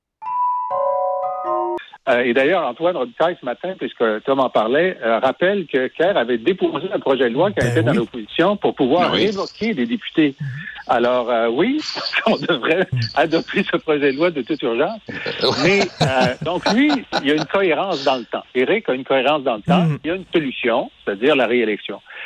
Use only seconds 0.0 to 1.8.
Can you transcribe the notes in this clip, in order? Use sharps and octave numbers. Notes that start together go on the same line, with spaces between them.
A5 B5
C#5 D5 F#5 B5 C6
F#5 D#6
F4 D#5 A#5 C6